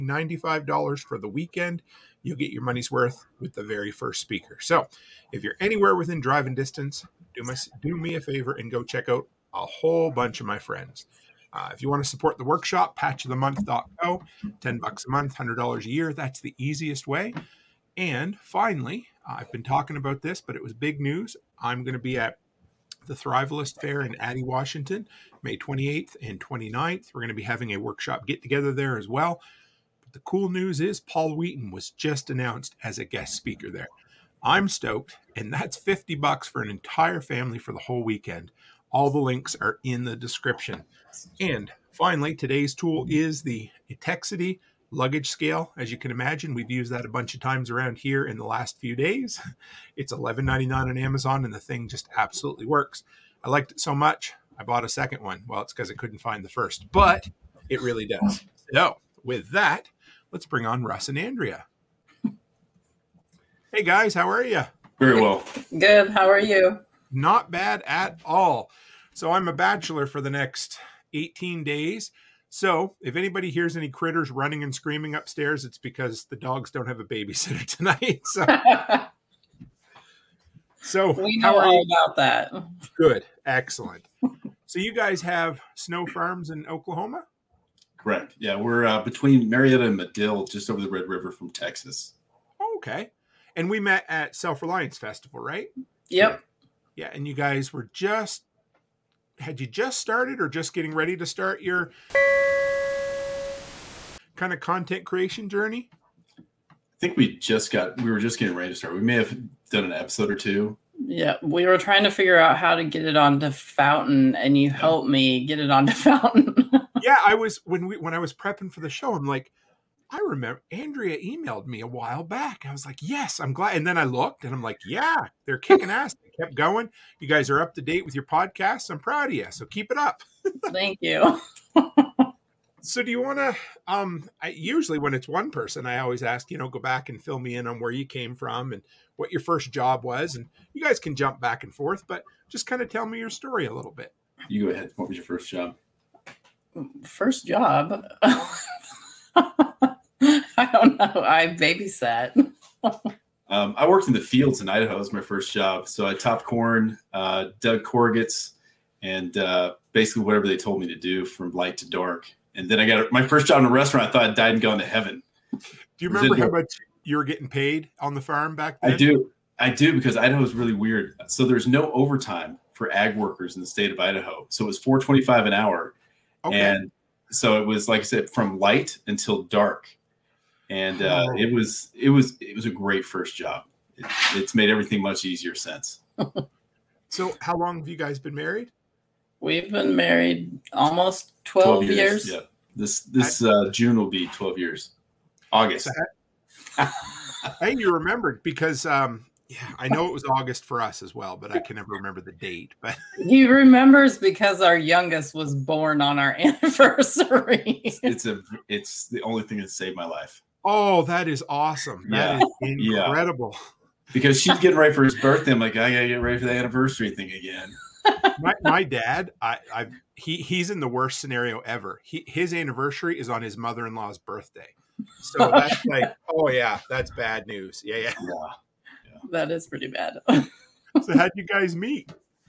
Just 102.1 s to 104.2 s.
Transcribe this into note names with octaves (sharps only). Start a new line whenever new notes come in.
C#5 B6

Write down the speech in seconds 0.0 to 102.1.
$95 for the weekend. You'll get your money's worth with the very first speaker. So if you're anywhere within driving distance, do, my, do me a favor and go check out a whole bunch of my friends. Uh, if you want to support the workshop, patchofthemonth.co, 10 bucks a month, $100 a year. That's the easiest way. And finally, I've been talking about this, but it was big news. I'm going to be at the Thrivalist Fair in Addy, Washington, May 28th and 29th. We're going to be having a workshop get together there as well. But the cool news is Paul Wheaton was just announced as a guest speaker there. I'm stoked, and that's 50 bucks for an entire family for the whole weekend. All the links are in the description. And finally, today's tool is the Etekcity luggage scale. As you can imagine, we've used that a bunch of times around here in the last few days. It's $11.99 on Amazon, and the thing just absolutely works. I liked it so much, I bought a second one. Well, it's because I couldn't find the first, but it really does. So, with that, let's bring on Russ and Andrea. Hey guys, how are you? Very well. Good. How are you? Not bad at all. So I'm a bachelor for the next 18 days. So if anybody hears any critters running and screaming upstairs, it's because the dogs don't have a babysitter tonight. So, so we know all about that. Good. Excellent. so you guys have snow farms in Oklahoma? Correct. Yeah, we're uh, between Marietta and Madill, just over the Red River from Texas. Okay. And we met at Self Reliance Festival, right? Yep. Yeah, and you guys were just had you just started or just getting ready to start your